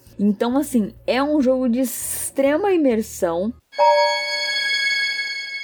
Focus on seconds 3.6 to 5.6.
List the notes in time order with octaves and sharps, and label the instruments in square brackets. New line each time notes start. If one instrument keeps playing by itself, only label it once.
[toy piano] D5 G#5 A#5 [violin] G#6 C#7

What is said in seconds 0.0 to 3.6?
Então, assim, é um jogo de extrema imersão.